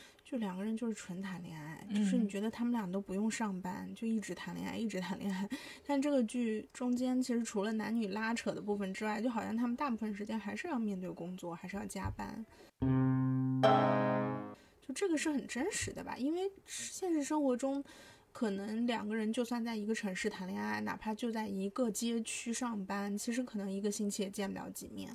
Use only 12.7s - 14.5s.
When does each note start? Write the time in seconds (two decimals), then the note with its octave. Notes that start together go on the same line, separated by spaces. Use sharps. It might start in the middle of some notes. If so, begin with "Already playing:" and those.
12.82 C3
13.63 G#2 D4 E5 G5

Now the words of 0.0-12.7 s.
就两个人就是纯谈恋爱，就是你觉得他们俩都不用上班，就一直谈恋爱，一直谈恋爱。但这个剧中间其实除了男女拉扯的部分之外，就好像他们大部分时间还是要面对工作，还是要加班。